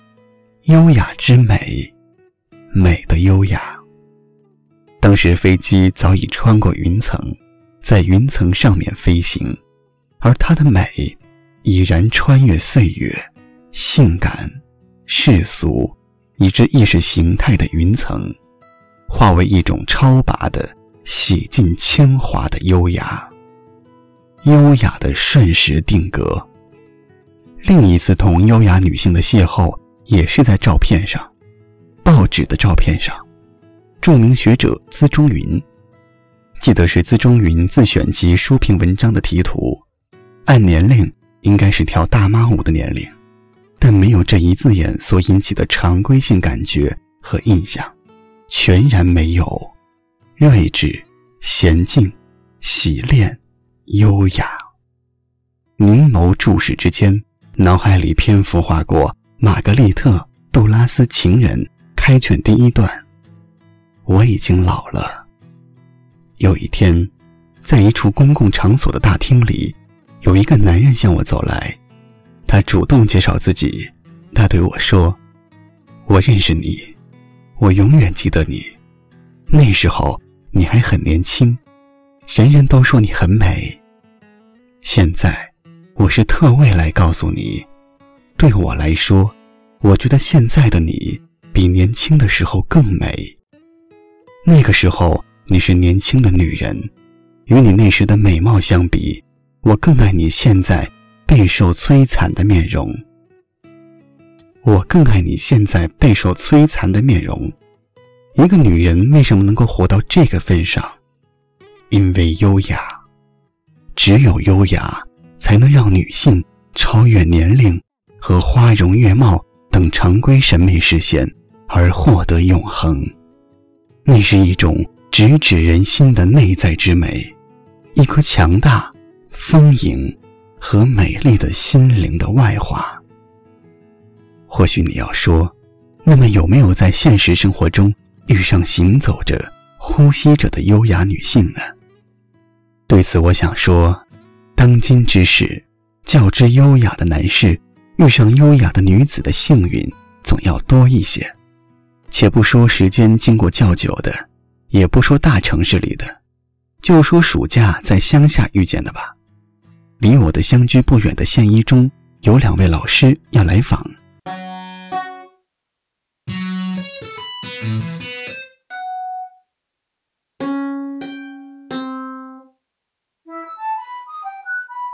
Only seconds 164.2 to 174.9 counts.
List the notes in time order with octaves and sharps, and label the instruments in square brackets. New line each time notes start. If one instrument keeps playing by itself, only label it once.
[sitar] F#3
F#4
[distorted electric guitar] F#3
C#5
A4
B5
B3
A2
E3
B3
C5
[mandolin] F#5
[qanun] C#4
G5
C4
[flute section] E4
E6
A5
B5
D#6
G5
F#6
B5